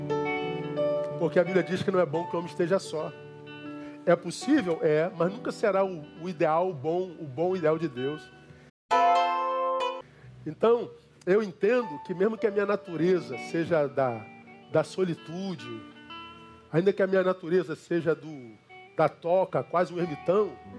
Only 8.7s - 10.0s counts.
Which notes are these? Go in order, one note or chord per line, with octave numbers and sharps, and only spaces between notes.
C4 F4 A4 B4
C5
B4